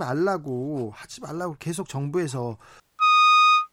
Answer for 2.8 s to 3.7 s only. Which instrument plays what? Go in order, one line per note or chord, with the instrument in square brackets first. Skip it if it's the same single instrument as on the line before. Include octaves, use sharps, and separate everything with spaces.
[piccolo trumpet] D#6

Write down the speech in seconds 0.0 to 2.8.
말라고 하지 말라고 계속 정부에서